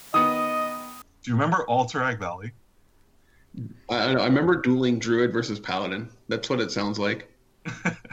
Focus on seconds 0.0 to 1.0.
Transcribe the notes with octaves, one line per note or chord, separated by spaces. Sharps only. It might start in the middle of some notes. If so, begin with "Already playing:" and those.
D#3 B3 D#5 D#6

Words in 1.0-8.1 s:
Do you remember Alterac Valley? I, I remember dueling Druid versus Paladin. That's what it sounds like.